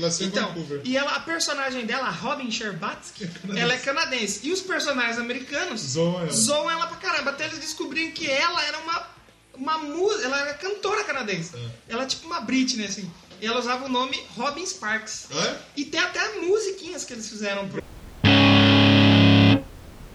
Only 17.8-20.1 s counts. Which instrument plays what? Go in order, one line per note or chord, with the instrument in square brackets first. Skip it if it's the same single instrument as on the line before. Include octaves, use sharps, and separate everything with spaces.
[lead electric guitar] G#2 C#4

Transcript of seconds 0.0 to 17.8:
ela em então, Vancouver. e ela, a personagem dela, Robin Sherbatsky, canadense. ela é canadense. E os personagens americanos Zoam ela. zoam ela pra caramba. Até eles descobriram que ela era uma, uma música, ela era cantora canadense. É. Ela é tipo uma Britney, assim. E ela usava o nome Robin Sparks. Ah, é? E tem até musiquinhas que eles fizeram pro.